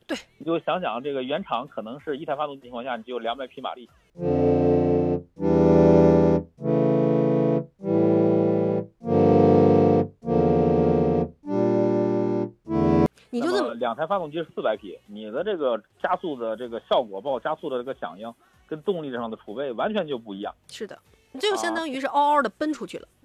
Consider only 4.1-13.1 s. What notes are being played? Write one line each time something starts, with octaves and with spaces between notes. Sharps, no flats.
F2 D3 F3
E2 E3 G3 D4
C#3 E3 A3
A2 E3 G3
G2 D3 F3 A#3
E2 D3 F3 A#3
A#2 G3 D4
E2 D3 A3 E4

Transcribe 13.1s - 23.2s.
你就这么两台发动机是四百匹，你的这个加速的这个效果，包括加速的这个响应，跟动力上的储备完全就不一样。是的，你这就相当于是嗷嗷的奔出去了。